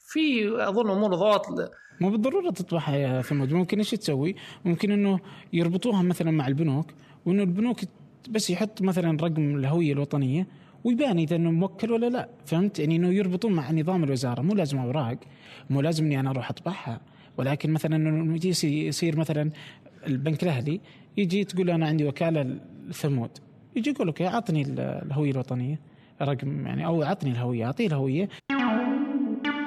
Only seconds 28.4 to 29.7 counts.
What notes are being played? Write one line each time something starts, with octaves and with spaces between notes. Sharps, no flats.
C#4
B3
A3
B3
C#4
D4
C#4
B3
A3
C#4
D4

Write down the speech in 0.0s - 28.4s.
في أظن أمور ضغط مو بالضرورة تطبعها يا ثمود ممكن إيش تسوي؟ ممكن إنه يربطوها مثلا مع البنوك وإنه البنوك بس يحط مثلا رقم الهوية الوطنية ويبان إذا إنه موكل ولا لا. فهمت؟ يعني إنه يربطون مع نظام الوزارة. مو لازم أوراق مو لازم إني أنا أروح أطبعها. ولكن مثلا إنه يصير مثلا البنك الأهلي يجي تقول أنا عندي وكالة ثمود يجي يقول لك أعطني الهوية الوطنية. رقم يعني أو أعطني الهوية أعطيه الهوية